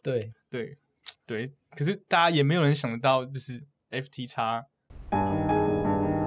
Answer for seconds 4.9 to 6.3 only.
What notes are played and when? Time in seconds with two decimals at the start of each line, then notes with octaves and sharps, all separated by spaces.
5.12 G2 G#5
5.30 D#3
5.49 G#3 G#5
5.67 G2
5.85 G2
6.03 D#3